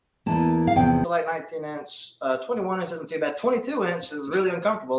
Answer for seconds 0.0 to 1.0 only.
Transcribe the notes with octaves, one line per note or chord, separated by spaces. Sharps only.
E2 E3 A#3 A5
F5
E2 C3 F3 G5